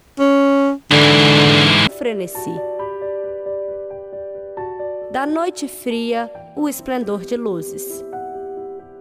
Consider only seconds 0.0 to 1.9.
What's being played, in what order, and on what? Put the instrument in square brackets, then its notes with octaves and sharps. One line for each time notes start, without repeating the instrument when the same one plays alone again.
[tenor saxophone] C#4
[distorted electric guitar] G#2 E3 [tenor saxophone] D3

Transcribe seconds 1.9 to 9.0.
frenesi, da noite fria o esplendor de luzes,